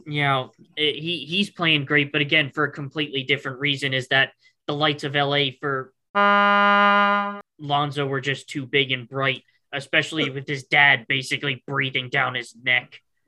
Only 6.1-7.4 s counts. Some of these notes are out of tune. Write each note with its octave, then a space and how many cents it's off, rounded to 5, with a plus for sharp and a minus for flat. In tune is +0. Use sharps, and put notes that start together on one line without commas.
G#3 -40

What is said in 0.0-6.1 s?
you know it, he he's playing great, but again for a completely different reason is that the lights of LA for